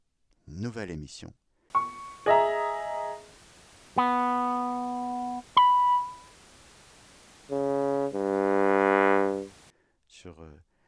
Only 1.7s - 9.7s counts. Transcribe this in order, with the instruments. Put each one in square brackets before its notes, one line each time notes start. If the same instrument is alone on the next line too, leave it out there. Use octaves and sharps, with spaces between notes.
[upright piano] C#6
G#4 D#5 E5 A#5
[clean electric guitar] B3
B5
[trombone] C#3
G2